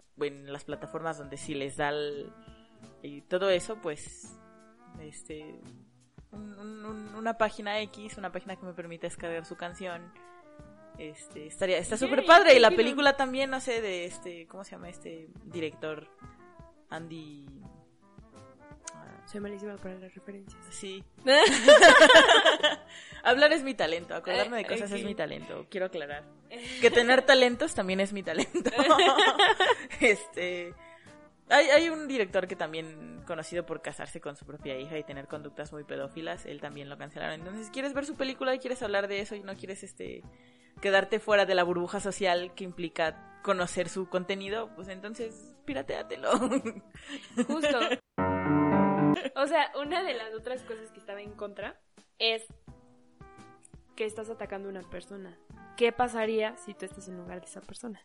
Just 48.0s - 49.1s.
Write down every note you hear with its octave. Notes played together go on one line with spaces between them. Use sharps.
F#2
D3
G3
D3